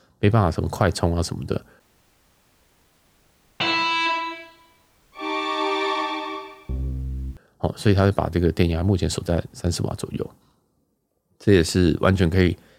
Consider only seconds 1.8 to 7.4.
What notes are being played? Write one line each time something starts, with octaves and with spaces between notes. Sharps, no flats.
E4
D#4 G4 A5 C#6 D6
C2